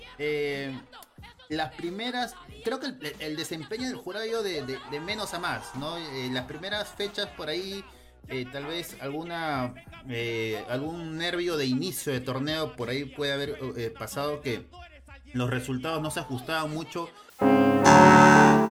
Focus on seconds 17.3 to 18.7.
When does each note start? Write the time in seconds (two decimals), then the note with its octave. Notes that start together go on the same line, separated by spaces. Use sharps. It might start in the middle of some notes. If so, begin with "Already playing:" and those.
17.41 G#2 C#3 C4
17.85 D2 F#3
18.35 A3 E4 G4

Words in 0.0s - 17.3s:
eh, las primeras, creo que el, desempeño del jurado ido de, menos a más, ¿no? Eh, las primeras fechas por ahí, eh, tal vez alguna algún nervio de inicio de torneo por ahí puede haber pasado que los resultados no se ajustaban mucho